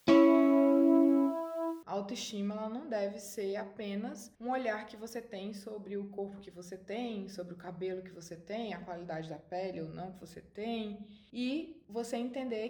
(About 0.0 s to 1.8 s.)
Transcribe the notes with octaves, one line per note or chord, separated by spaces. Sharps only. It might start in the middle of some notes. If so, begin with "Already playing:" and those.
C#4 E4 C#5